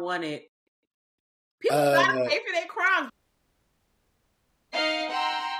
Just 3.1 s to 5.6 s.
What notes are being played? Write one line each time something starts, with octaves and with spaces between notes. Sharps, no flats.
D#4 D#5 F5 F6 C7 C#7
F#5 G5 A#5 C6 E6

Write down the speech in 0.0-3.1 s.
want it. People uh, gotta pay for their crimes.